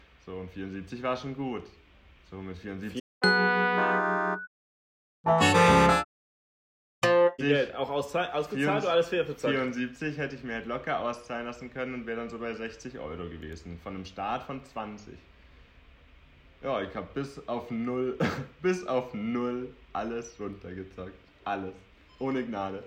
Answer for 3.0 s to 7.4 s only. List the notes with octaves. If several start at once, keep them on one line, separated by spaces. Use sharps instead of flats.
F#3 B3 G#4 F#6
D#4 F4 G4
E3 E5 A5
G2 F#4 A4 C#5
F3 G3 A3 A#4
C#2
D4 F5 G#5 E6
F3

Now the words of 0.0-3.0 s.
So, und 74 war schon gut. So, mit 74.